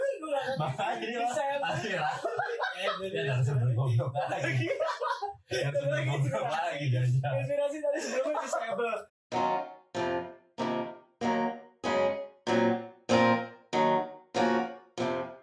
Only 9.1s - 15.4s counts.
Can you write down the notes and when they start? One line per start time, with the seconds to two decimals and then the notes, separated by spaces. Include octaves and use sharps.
9.32 D#3 F#3 C#4 F4
9.95 F2 C3 F3
10.58 F2 C3 D#3 A#3
11.21 D#2 D#3 F#3 A#3
11.84 F#2 C#3 G#3 C#4 G#4
12.47 A#2 F#3 C4
13.09 A#2 F3 C4 F4 A#4
13.73 D#2 D#3 F#3
14.34 C#3 F3 A#3 C#4 F#4
14.97 F2 C3 F3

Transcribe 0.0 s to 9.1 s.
Makanya Ya harus bergoblok lagi. Ya harus bergoblok lagi Inspirasi dari sebelumnya disable.